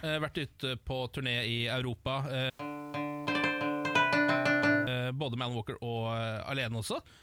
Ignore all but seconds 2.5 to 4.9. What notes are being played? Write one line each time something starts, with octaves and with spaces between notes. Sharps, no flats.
D3
D3
D3 C5
D5
C5
D3
C5
C3 B4
D4
C3 C4
D4
A2 D4